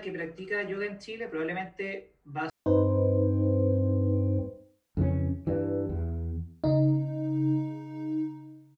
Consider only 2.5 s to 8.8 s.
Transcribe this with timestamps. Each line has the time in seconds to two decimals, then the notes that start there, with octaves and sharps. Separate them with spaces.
2.66 G2 C4 D#4 B4 C5
4.97 F2 C#3 E3 C#4
5.47 G2 E3
5.89 E2
6.64 C#3 D#4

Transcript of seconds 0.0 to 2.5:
que practica yoga en Chile, probablemente va a